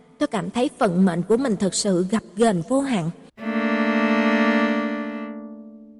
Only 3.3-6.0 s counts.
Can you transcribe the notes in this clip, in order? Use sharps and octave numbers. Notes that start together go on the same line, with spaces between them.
A3 A#3 D4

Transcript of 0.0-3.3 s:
tôi cảm thấy phận mệnh của mình thật sự gặp ghềnh vô hạn,